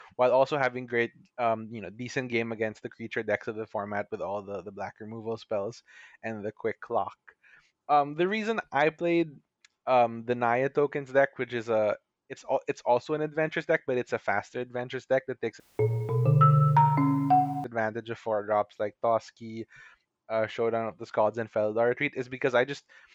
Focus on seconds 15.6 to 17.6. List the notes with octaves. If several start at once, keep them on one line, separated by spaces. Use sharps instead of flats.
A#2
B2
D3
E6
A#5
C#4
F#5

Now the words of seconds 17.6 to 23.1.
advantage of four drops like Toski, uh, Showdown of the Skalds, and Felidar Retreat, is because I just